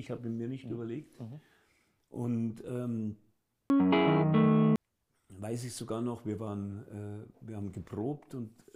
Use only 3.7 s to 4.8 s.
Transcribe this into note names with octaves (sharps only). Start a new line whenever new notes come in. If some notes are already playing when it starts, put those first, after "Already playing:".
Already playing: C#4
F#2
E4 G#4
D#3
A3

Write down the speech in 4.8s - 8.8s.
weiß ich sogar noch, wir, waren, äh, wir haben geprobt und